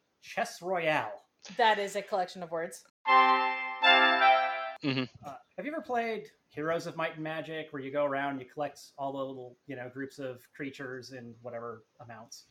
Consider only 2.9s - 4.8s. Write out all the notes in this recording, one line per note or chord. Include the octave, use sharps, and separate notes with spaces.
C4 G4 A5 C6
C4 E4 G4 F5 A5
E5 G5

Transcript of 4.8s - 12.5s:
Uh, have you ever played Heroes of Might and Magic, where you go around, and you collect all the little, you know, groups of creatures in whatever amounts?